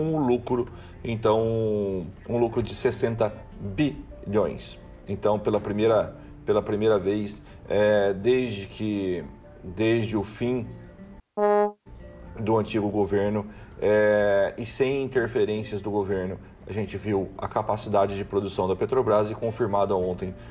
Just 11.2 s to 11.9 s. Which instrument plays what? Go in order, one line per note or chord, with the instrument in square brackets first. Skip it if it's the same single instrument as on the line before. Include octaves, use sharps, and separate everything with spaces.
[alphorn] G#3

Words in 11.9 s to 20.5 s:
do antigo governo é, e sem interferências do governo. A gente viu a capacidade de produção da Petrobras e confirmada ontem